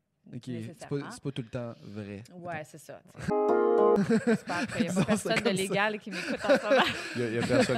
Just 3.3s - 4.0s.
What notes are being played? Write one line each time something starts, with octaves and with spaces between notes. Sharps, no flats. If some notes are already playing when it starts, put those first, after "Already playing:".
Already playing: C4 D#4 G#4
A#3 F4
G#3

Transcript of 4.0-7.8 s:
J'espère qu'il n'y a pas personne de légal qui m'écoute en ce moment. Il y a, il y a personne.